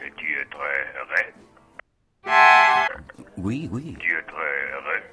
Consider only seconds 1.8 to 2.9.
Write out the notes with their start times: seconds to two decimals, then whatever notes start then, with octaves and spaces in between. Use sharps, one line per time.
2.28 G4 E5 F#5 G#5 A5 C6